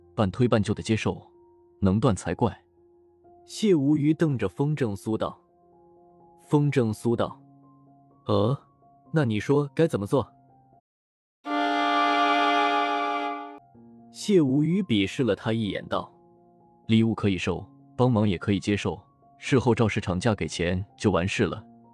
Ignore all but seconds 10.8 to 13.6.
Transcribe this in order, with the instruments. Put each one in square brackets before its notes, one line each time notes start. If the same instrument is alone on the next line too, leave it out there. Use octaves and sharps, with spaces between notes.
[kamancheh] D4 D6 [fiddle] G#4 F5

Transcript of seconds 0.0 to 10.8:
半推半就的接受。能断才怪！谢无虞瞪着风正苏道。风正苏道：“呃，那你说该怎么做？”